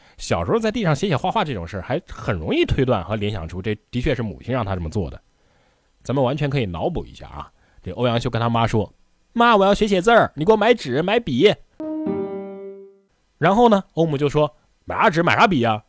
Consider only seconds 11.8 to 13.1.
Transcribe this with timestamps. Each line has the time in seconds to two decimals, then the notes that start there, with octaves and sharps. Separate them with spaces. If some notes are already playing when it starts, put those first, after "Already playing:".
Already playing: D#4
12.06 G3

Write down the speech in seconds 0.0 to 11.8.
小时候在地上写写画画这种事儿，还很容易推断和联想出这的确是母亲让他这么做的。咱们完全可以脑补一下啊，这欧阳修跟他妈说。妈，我要学写字儿，你给我买纸买笔。